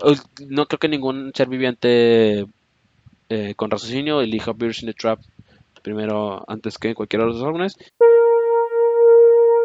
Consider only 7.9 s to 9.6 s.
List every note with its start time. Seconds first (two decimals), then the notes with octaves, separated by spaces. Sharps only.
8.01 A#4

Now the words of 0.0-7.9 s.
no creo que ningún ser viviente eh, con raciocinio elija Beers in the Trap primero antes que cualquiera de los álbumes.